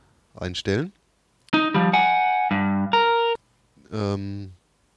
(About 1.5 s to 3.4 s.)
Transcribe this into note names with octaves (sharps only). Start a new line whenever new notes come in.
D#4
F3 G3
F#5 G#5
G2
A#4